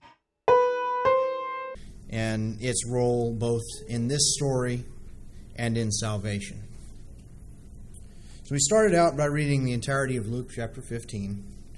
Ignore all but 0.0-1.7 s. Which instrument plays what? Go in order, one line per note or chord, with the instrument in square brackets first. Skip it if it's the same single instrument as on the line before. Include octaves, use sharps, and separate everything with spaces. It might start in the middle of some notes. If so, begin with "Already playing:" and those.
[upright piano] B4
C5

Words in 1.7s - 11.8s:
and its role both in this story and in salvation. So we started out by reading the entirety of Luke chapter 15.